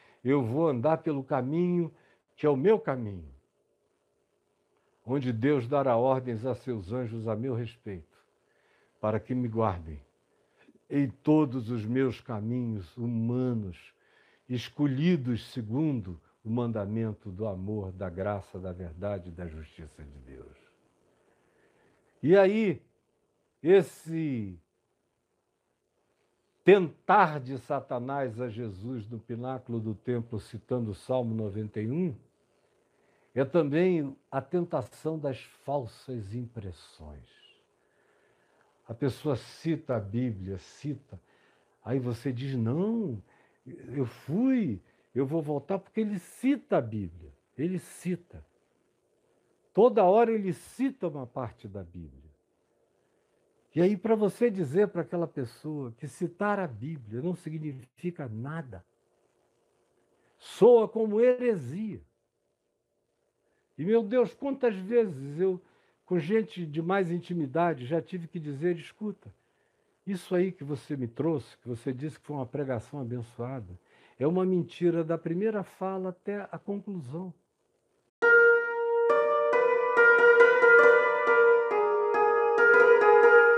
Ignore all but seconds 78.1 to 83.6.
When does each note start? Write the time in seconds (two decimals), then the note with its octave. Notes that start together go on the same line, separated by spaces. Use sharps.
78.22 A#4
79.09 D5
79.53 B4
79.97 A#4
80.18 A#4
80.40 B4
80.62 A#4
80.79 B4 D5
81.27 A#4
81.71 G#4
82.14 G#4
82.58 A#4
82.74 B4
82.80 A#4
83.01 G#4
83.23 A#4